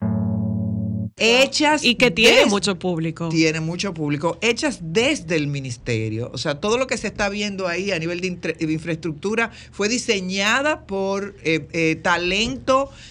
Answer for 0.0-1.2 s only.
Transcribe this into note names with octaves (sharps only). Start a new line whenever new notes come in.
F#2 A2